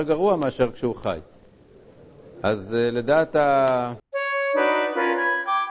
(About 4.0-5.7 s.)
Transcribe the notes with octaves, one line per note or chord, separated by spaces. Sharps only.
C#5
D4 D#4 F#4 B4
C#4 F4 A#4 B4
B5 G#6
G5 D6